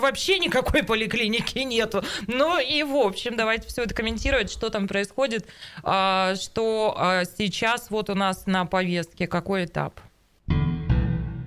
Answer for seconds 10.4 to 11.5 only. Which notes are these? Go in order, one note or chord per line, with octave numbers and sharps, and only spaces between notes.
E1 E2 D3
B1 A2 E3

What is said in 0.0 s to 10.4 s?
вообще никакой поликлиники нету. Ну и в общем, давайте все это комментировать, что там происходит, а, что а, сейчас вот у нас на повестке, какой этап.